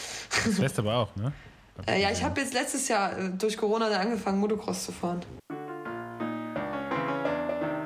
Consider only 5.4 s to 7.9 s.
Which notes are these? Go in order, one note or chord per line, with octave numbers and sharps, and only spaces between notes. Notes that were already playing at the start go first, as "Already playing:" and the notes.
D3 F#4
F4
A#1 F4
A#2 D#4
C#2 D4
C#4
C#3 E3 C4
C#4
E2 D4
D4
C3 D#3